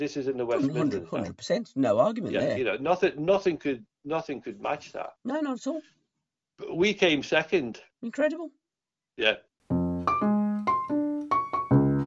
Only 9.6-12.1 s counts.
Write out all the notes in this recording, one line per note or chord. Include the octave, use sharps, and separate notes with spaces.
F2
D6
G#3
C6
D4
C#6
C#6
C#2